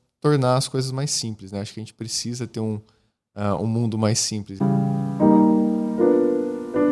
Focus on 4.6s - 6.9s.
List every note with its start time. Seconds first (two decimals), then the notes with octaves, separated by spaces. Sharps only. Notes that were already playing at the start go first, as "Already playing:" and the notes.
Already playing: C#3 E3 G3
5.20 G3 A#3 D#4
5.98 B3 D4 F4 A#4
6.74 B3 D4